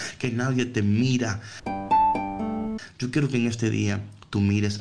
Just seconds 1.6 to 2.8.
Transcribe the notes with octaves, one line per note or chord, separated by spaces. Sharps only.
G2 G5
G2 A5
G2 G5
A3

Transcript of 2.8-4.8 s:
Yo quiero que en este día tú mires